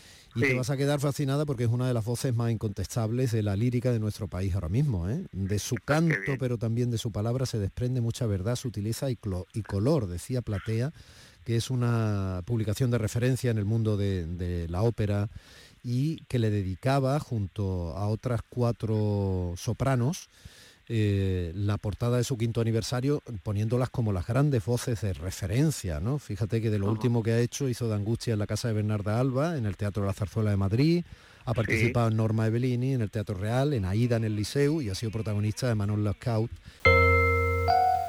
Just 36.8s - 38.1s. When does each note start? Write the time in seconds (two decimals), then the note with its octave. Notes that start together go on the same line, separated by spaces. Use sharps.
36.85 F2 A#4 C5 E6 C7
37.68 F5 F#5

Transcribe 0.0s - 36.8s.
Y te vas a quedar fascinada porque es una de las voces más incontestables de la lírica de nuestro país ahora mismo. ¿eh? De su canto, pero también de su palabra, se desprende mucha verdad, sutileza y, y color, decía Platea, que es una publicación de referencia en el mundo de, de la ópera y que le dedicaba, junto a otras cuatro sopranos, eh, la portada de su quinto aniversario poniéndolas como las grandes voces de referencia, ¿no? Fíjate que de lo último que ha hecho hizo de Angustia en la casa de Bernarda Alba, en el Teatro de la Zarzuela de Madrid, ha participado en Norma Evelini, en el Teatro Real, en Aida en el Liceu y ha sido protagonista de Manon Lescaut